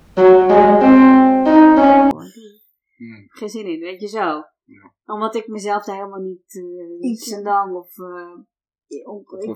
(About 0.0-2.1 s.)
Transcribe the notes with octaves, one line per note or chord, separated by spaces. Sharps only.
F#3
G#3
C4
D#4
C#4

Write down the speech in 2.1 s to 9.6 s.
hoor. Mhm. Geen zin in, weet je zo. Omdat ik mezelf daar helemaal niet, uh, senang of... eh, ik